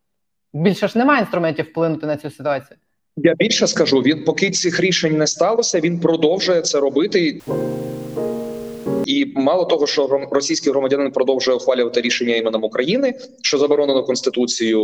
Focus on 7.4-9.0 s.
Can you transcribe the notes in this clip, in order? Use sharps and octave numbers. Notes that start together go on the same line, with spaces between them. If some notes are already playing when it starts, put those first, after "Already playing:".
C3 D#3 A#3 F4 C5
A#3 F4 G#4 D#5
C#3 G3 A#3 C#4